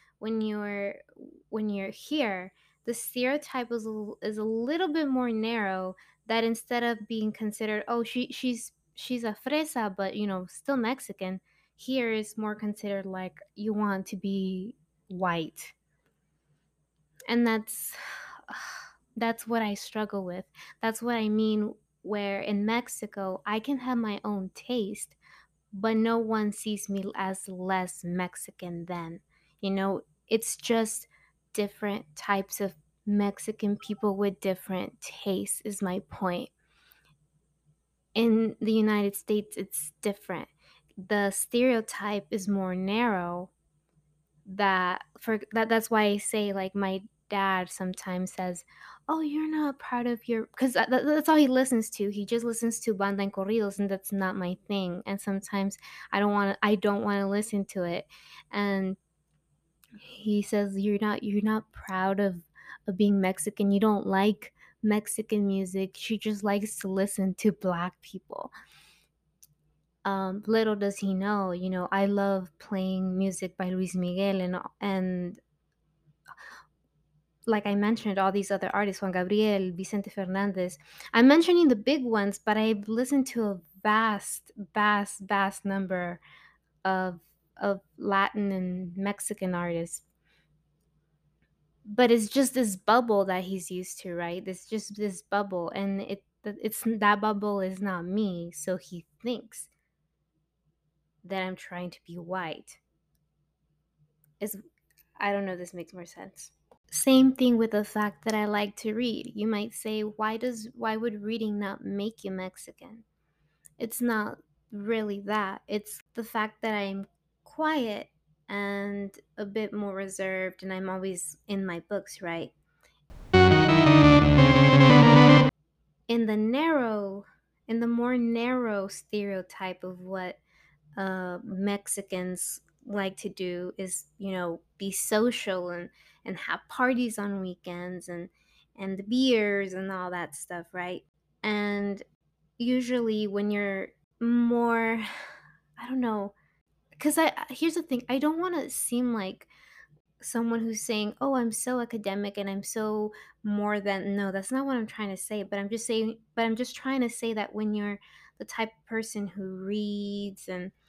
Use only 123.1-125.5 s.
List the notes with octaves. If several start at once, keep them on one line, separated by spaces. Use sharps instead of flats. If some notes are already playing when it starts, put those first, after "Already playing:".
F#2 F#4
D#3 F#4
D#3 E4
D3 D#4
D2 D4
D2
C#3 C4
C#3
C#3
C4
D3 B3
D3 A#3
B3
C4